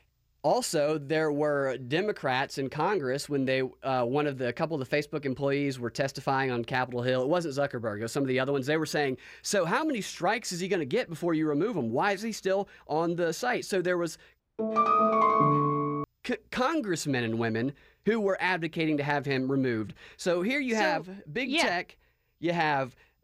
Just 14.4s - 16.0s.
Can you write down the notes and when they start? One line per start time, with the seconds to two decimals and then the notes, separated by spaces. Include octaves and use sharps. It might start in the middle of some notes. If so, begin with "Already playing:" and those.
14.59 A3
14.76 D6
14.86 D#6
14.99 A3
15.12 C#6
15.21 C6
15.30 C#6
15.40 D3